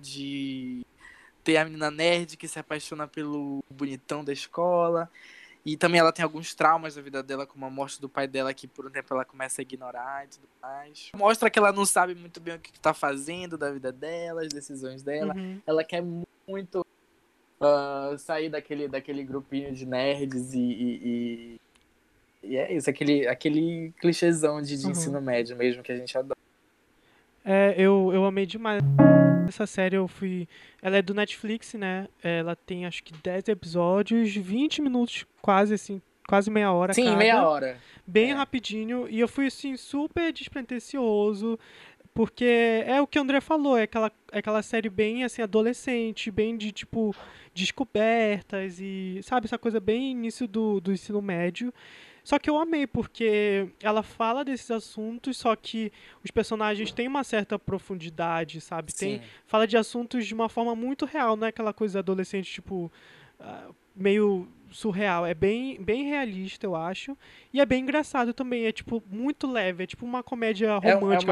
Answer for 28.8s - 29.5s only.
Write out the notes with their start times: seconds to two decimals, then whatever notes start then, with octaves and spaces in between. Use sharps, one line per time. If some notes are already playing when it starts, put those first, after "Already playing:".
Already playing: C#3
28.98 F3 C#4 D#4